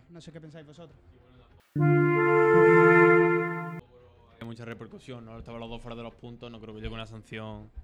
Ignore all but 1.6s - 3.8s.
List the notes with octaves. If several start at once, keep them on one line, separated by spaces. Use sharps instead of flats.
D3 F4
A4
E3 F4